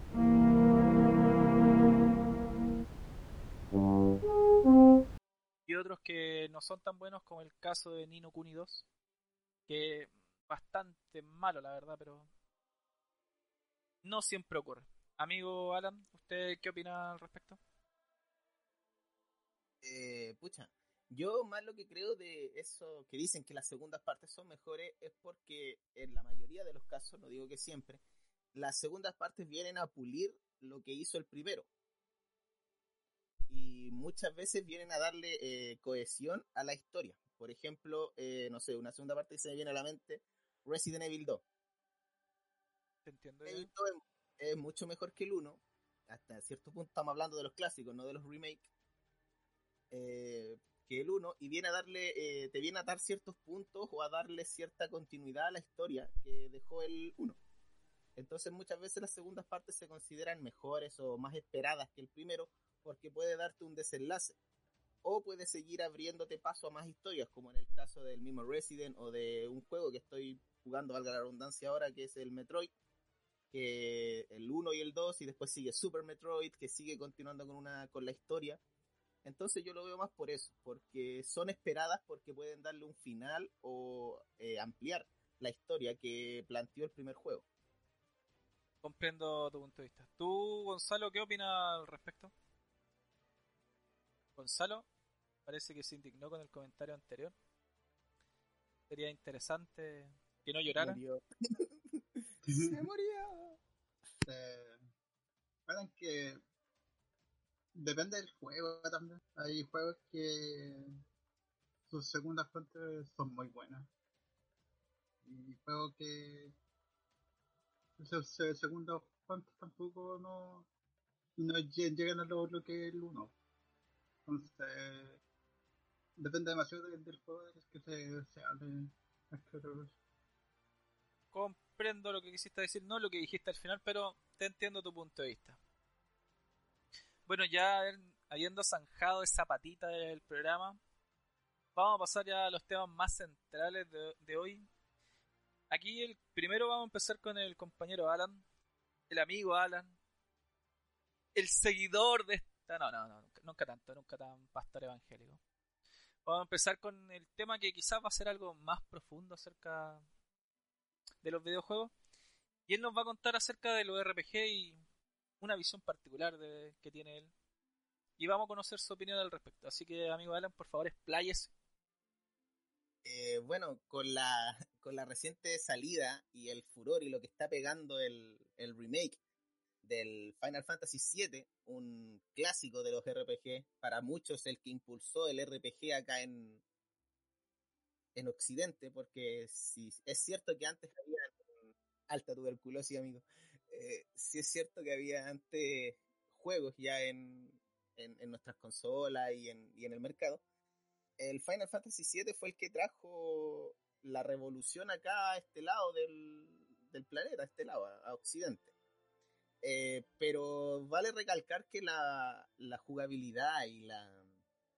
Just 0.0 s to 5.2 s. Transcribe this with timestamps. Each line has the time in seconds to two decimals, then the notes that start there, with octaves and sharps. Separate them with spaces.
0.13 C2 E3 A#3
3.73 G2
4.24 G#4
4.65 C4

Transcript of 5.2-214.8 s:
y otros que no son tan buenos como el caso de Nino Kuni 2, que bastante malo la verdad, pero no siempre ocurre. Amigo Alan, ¿usted qué opina al respecto? Eh, pucha, yo más lo que creo de eso que dicen que las segundas partes son mejores es porque en la mayoría de los casos, no digo que siempre, las segundas partes vienen a pulir lo que hizo el primero. Y muchas veces vienen a darle eh, cohesión a la historia. Por ejemplo, eh, no sé, una segunda parte que se me viene a la mente, Resident Evil 2. ¿Te entiendo? Evil 2 es, es, mucho mejor que el 1. Hasta cierto punto estamos hablando de los clásicos, no de los remakes. Eh, que el 1 y viene a darle, eh, te viene a dar ciertos puntos o a darle cierta continuidad a la historia que dejó el 1. Entonces muchas veces las segundas partes se consideran mejores o más esperadas que el primero porque puede darte un desenlace o puede seguir abriéndote paso a más historias como en el caso del mismo Resident o de un juego que estoy jugando, valga la redundancia ahora, que es el Metroid, que el 1 y el 2 y después sigue Super Metroid que sigue continuando con, una, con la historia entonces yo lo veo más por eso, porque son esperadas porque pueden darle un final o eh, ampliar la historia que planteó el primer juego. Comprendo tu punto de vista. ¿Tú, Gonzalo, qué opinas al respecto? Gonzalo, parece que se indignó con el comentario anterior. Sería interesante que no llorara. Se moría. Eh, que depende del juego también. Hay juegos que sus segundas fuentes son muy buenas. Y juegos que sus segundas fuentes tampoco no, no llegan a lo, que es el uno. Entonces, depende demasiado del, del juego es que se, se hable que. Lo que quisiste decir, no lo que dijiste al final, pero te entiendo tu punto de vista. Bueno, ya habiendo zanjado esa patita del programa, vamos a pasar ya a los temas más centrales de, hoy. Aquí el primero vamos a empezar con el compañero Alan, el amigo Alan, el seguidor de esta... No, no, no, nunca tanto, nunca tan pastor evangélico. Vamos a empezar con el tema que quizás va a ser algo más profundo acerca de los videojuegos. Y él nos va a contar acerca de los RPG y una visión particular que tiene él. Y vamos a conocer su opinión al respecto. Así que, amigo Alan, por favor, expláyese. Eh, bueno, con la, con la reciente salida y el furor y lo que está pegando el, el remake del Final Fantasy VII, un clásico de los RPG, para muchos el que impulsó el RPG acá en, en Occidente, porque si es cierto que antes había alta tuberculosis, amigo, eh, sí es cierto que había antes juegos ya en, en, nuestras consolas y en, y en el mercado, el Final Fantasy VII fue el que trajo la revolución acá a este lado del, del planeta, a este lado, a, a Occidente. Eh, pero vale recalcar que la, la, jugabilidad y la,